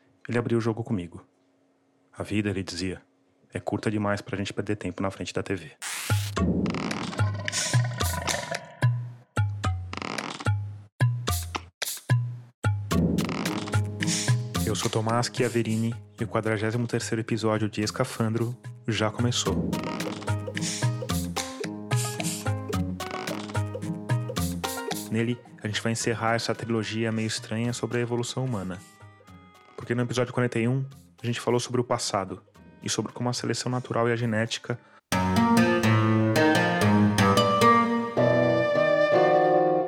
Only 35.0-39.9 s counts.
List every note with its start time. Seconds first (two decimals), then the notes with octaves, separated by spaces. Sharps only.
35.12 F#2
35.36 A#3
35.57 F3
35.83 A2
36.36 D#3
36.55 F3
36.81 G#2
37.18 G2
37.37 D5
37.61 A#3
38.17 F#2 B2 E3 D5
38.75 D#3
39.12 D#3 F3 F#4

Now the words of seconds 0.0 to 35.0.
ele abriu o jogo comigo. A vida, ele dizia, é curta demais pra gente perder tempo na frente da TV. Eu sou Tomás Chiaverini e o 43º episódio de Escafandro já começou. Nele, a gente vai encerrar essa trilogia meio estranha sobre a evolução humana. Porque no episódio 41, a gente falou sobre o passado e sobre como a seleção natural e a genética